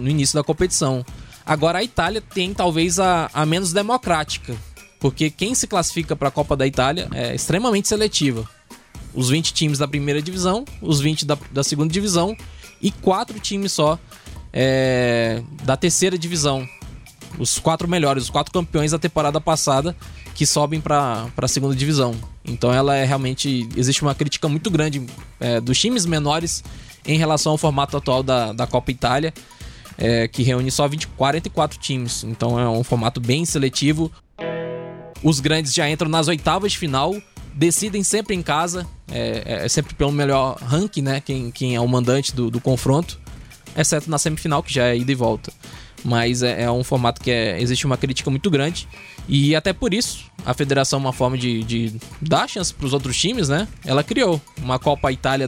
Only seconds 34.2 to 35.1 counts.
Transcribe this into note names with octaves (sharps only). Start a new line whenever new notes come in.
B2 E3 G#3